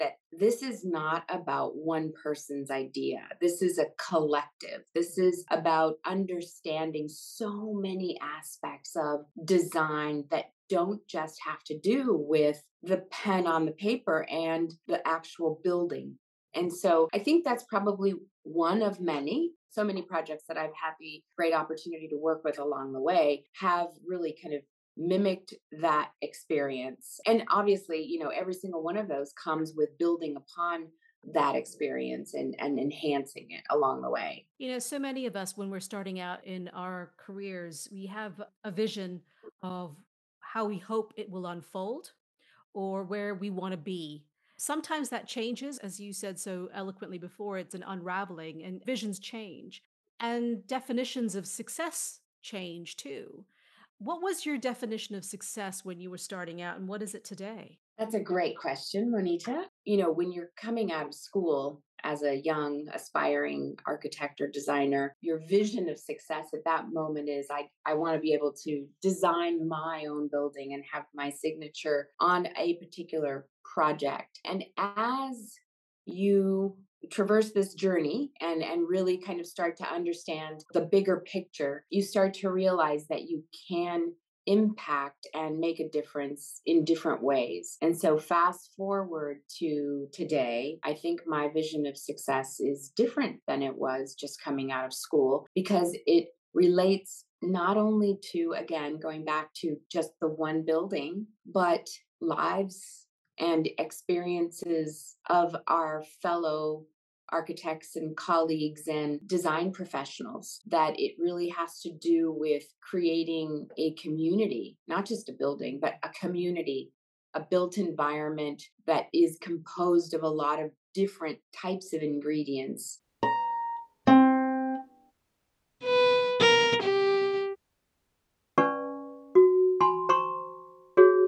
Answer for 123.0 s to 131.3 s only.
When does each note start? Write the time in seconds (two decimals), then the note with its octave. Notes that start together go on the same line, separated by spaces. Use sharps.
123.23 A#5
124.07 C4
125.84 B4
126.40 A#4
126.83 G4
128.58 C#4 B4 D5 G#5 C#6
129.35 F#4
129.81 G#5 B5 C6
130.09 C5 A#5 C6 C#6
130.97 F#4 G#4 C#5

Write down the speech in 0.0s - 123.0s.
that this is not about one person's idea. This is a collective. This is about understanding so many aspects of design that don't just have to do with the pen on the paper and the actual building. And so I think that's probably one of many. So many projects that I've had the great opportunity to work with along the way have really kind of mimicked that experience. And obviously, you know, every single one of those comes with building upon that experience and, and enhancing it along the way. You know, so many of us, when we're starting out in our careers, we have a vision of how we hope it will unfold or where we want to be. Sometimes that changes, as you said so eloquently before, it's an unraveling and visions change and definitions of success change too. What was your definition of success when you were starting out and what is it today? That's a great question, Monita. You know, when you're coming out of school as a young, aspiring architect or designer, your vision of success at that moment is I, I want to be able to design my own building and have my signature on a particular project. And as you traverse this journey and and really kind of start to understand the bigger picture you start to realize that you can impact and make a difference in different ways. And so, fast forward to today, I think my vision of success is different than it was just coming out of school because it relates not only to, again, going back to just the one building, but lives and experiences of our fellow architects and colleagues and design professionals that it really has to do with creating a community, not just a building, but a community, a built environment that is composed of a lot of different types of ingredients.